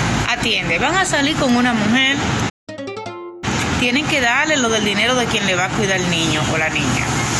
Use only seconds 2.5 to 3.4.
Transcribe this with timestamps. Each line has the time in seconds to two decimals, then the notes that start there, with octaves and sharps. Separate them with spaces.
2.69 D#4
2.78 C#4
2.87 G4
2.97 A4
3.06 F4